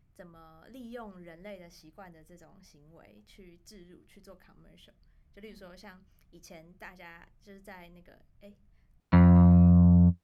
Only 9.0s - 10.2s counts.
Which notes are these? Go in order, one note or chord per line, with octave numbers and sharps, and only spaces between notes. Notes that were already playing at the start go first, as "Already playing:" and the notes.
F2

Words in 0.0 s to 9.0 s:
怎么利用人类的习惯的这种行为去置入去做 commercial？就例如说，像以前大家就是在那个哎，